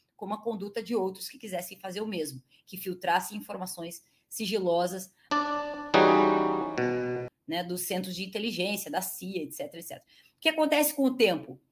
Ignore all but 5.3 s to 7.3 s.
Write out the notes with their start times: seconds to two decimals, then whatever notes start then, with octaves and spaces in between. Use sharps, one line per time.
5.31 D4 D5
5.94 E3 G3 C#4 D#4 F#4 G#4
6.78 B2